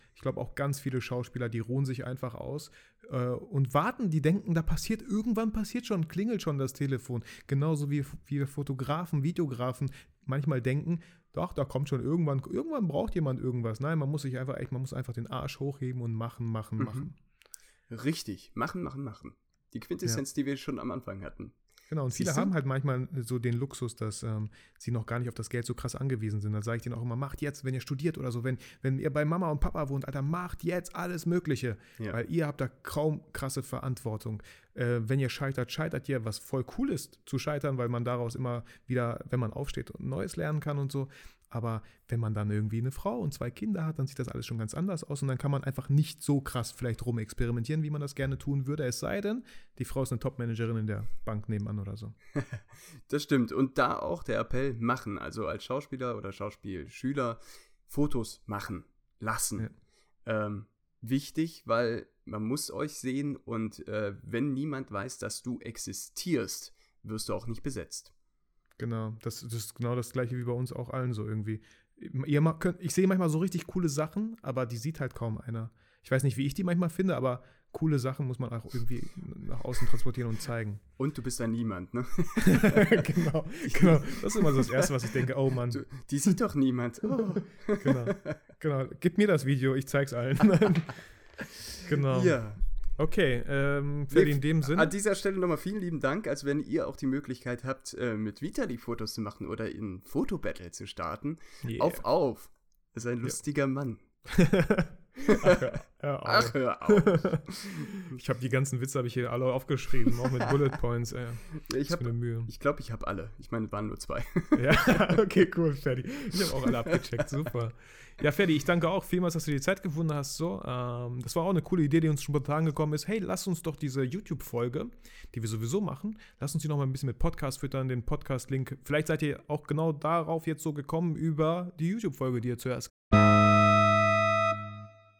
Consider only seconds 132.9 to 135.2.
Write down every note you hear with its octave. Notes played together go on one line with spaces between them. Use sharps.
G#2 E5 D#6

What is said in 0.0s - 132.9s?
Ich glaube, auch ganz viele Schauspieler, die ruhen sich einfach aus äh, und warten, die denken, da passiert, irgendwann passiert schon, klingelt schon das Telefon. Genauso wie, wie wir Fotografen, Videografen manchmal denken, doch, da kommt schon irgendwann, irgendwann braucht jemand irgendwas. Nein, man muss sich einfach, echt, man muss einfach den Arsch hochheben und machen, machen, Mhm. machen. Richtig. Machen, machen, machen. Die Quintessenz, die wir schon am Anfang hatten. Genau, und viele Siehst haben halt manchmal so den Luxus, dass ähm, sie noch gar nicht auf das Geld so krass angewiesen sind. Da sage ich denen auch immer, macht jetzt, wenn ihr studiert oder so, wenn, wenn ihr bei Mama und Papa wohnt, Alter, macht jetzt alles Mögliche. Ja. Weil ihr habt da kaum krasse Verantwortung. Äh, wenn ihr scheitert, scheitert ihr, was voll cool ist, zu scheitern, weil man daraus immer wieder, wenn man aufsteht, Neues lernen kann und so. Aber wenn man dann irgendwie eine Frau und zwei Kinder hat, dann sieht das alles schon ganz anders aus und dann kann man einfach nicht so krass vielleicht rumexperimentieren, wie man das gerne tun würde. Es sei denn, die Frau ist eine Top-Managerin in der Bank nebenan oder so. Das stimmt. Und da auch der Appell machen. Also als Schauspieler oder Schauspielschüler Fotos machen lassen. Ähm, wichtig, weil man muss euch sehen und äh, wenn niemand weiß, dass du existierst, wirst du auch nicht besetzt. Genau, das, das ist genau das gleiche wie bei uns auch allen so irgendwie. Könnt, ich sehe manchmal so richtig coole Sachen, aber die sieht halt kaum einer. Ich weiß nicht, wie ich die manchmal finde, aber coole Sachen muss man auch irgendwie nach außen transportieren und zeigen. Und du bist da niemand, ne? genau, genau. Das ist immer so das Erste, was ich denke, oh Mann, Du, die sieht doch niemand. Oh. genau, genau. Gib mir das Video, ich zeig's allen. genau. Ja. Okay, ähm, für Nee, in dem Sinne. An dieser Stelle nochmal vielen lieben Dank. Also wenn ihr auch die Möglichkeit habt, äh, mit Vitali Fotos zu machen oder in Fotobattle zu starten, Yeah. auf, auf. Ist ein lustiger Mann. Ach, ja. Hör auf. Ach, hör auf. Ich habe die ganzen Witze habe ich hier alle aufgeschrieben, auch mit Bullet Points. Ey. ich habe Mühe. ich glaube, ich habe alle. Ich meine, es waren nur zwei. Ja, okay, cool, Ferdi. Ich habe auch alle abgecheckt, super. Ja, Ferdi, ich danke auch vielmals, dass du die Zeit gefunden hast. So, ähm, das war auch eine coole Idee, die uns spontan gekommen ist. Hey, lass uns doch diese YouTube-Folge, die wir sowieso machen, lass uns die noch mal ein bisschen mit Podcast füttern, den Podcast-Link. Vielleicht seid ihr auch genau darauf jetzt so gekommen über die YouTube-Folge, die ihr zuerst